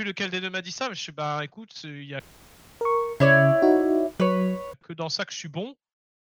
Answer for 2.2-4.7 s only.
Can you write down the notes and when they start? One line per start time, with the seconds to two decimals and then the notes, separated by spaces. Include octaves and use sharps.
2.81 A#4 C#6
3.20 C#3 E4 C#5 D5
3.62 D#4 F#4
4.20 F#3 B4 C#5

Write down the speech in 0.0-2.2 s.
plus lequel des deux m'a dit ça, mais je suis, bah écoute, il y a